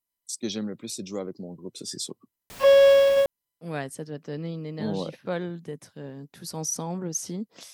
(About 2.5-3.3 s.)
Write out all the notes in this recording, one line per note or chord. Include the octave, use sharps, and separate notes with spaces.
C#5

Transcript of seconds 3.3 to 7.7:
Ouais, ça doit donner une énergie Ouais. folle d'être euh, tous ensemble aussi.